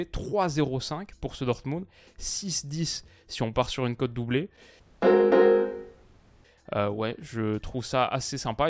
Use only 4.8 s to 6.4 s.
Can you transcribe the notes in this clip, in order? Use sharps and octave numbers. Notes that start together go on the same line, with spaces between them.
G#3 C4 F#4 A#4
G#3 C4 F#4 A#4